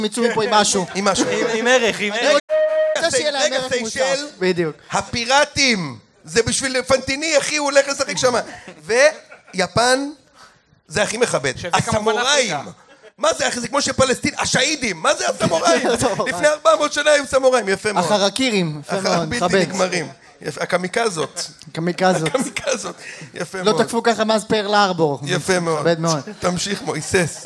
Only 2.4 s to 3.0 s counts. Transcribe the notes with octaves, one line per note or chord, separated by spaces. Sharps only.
D#5
D#5